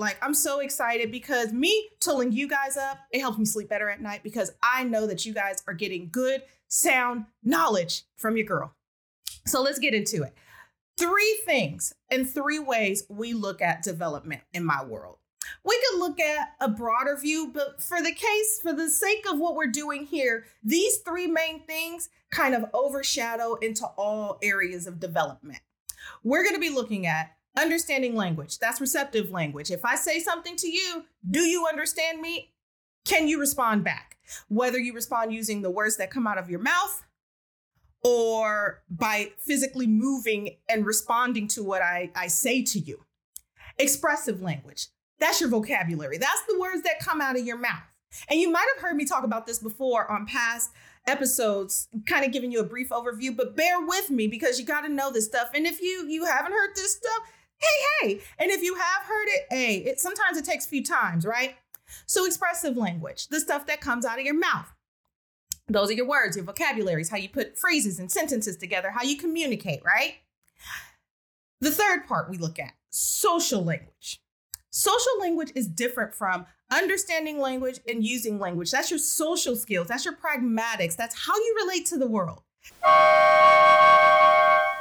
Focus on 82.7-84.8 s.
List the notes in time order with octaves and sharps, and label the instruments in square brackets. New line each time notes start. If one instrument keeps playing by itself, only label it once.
[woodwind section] D#5 F5 G5 C#6